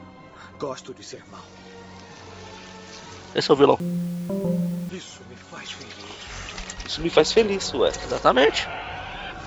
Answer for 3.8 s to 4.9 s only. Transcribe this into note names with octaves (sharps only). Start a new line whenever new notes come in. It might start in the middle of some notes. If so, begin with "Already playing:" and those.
Already playing: F3
G3
F3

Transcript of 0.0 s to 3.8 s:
Gosto de ser mau. Esse é o vilão.